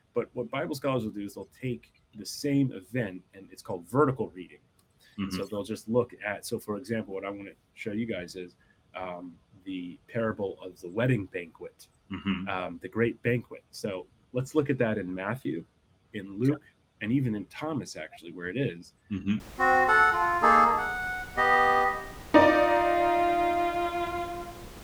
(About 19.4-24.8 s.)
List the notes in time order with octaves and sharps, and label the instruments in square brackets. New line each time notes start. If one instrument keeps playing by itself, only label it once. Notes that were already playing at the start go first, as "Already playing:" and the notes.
[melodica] C4 F#4
A4 F#5
F4
A#3 D#4 G#4 A4
F#5
B3 G4 D#5
[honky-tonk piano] D#4 D5 [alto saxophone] F4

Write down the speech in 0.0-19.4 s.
But what Bible scholars will do is they'll take the same event and it's called vertical reading. Mm-hmm. So they'll just look at. So, for example, what I want to show you guys is um, the parable of the wedding banquet, mm-hmm. um, the great banquet. So let's look at that in Matthew, in Luke, and even in Thomas, actually, where it is, mm-hmm.